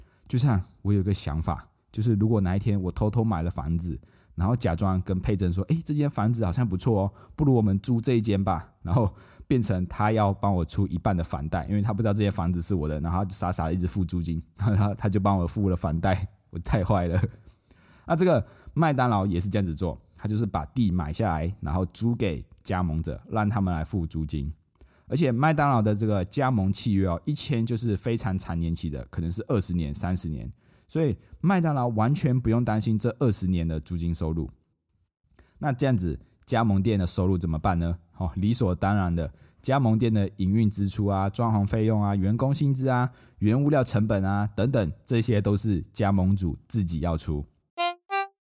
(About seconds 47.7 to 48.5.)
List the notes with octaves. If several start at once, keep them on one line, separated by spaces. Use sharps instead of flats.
F4
G4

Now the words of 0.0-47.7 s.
就像我有个想法，就是如果哪一天我偷偷买了房子，然后假装跟佩珍说：“哎，这间房子好像不错哦，不如我们租这一间吧。”然后变成他要帮我出一半的房贷，因为他不知道这间房子是我的，然后就傻傻的一直付租金，然 后他就帮我付了房贷，我太坏了。那这个麦当劳也是这样子做，他就是把地买下来，然后租给加盟者，让他们来付租金。而且麦当劳的这个加盟契约哦，一签就是非常长年期的，可能是二十年、三十年，所以麦当劳完全不用担心这二十年的租金收入。那这样子，加盟店的收入怎么办呢？哦，理所当然的，加盟店的营运支出啊、装潢费用啊、员工薪资啊、原物料成本啊等等，这些都是加盟主自己要出。